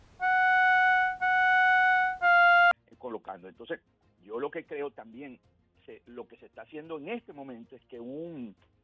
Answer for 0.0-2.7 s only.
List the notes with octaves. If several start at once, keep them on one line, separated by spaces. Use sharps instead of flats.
F#5
F#5
F5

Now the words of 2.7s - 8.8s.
eh, colocando. Entonces, yo lo que creo también, lo que se está haciendo en este momento es que un